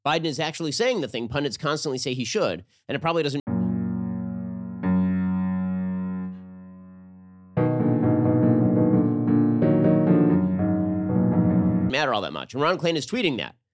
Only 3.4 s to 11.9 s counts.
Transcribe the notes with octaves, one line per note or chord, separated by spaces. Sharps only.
F#2 A#2
F#2
B2 D#3
A#2 D3
G#2 B2
G#2 B2
A#2 D3
F#2 A#2
D3
B2 D#3
A#2 D3
A#2 D3
D#3 F#3
D#3 F#3
D3 F3
F#2
G#2
F#2
B2
F#2 A#2
F2 G#2
F#2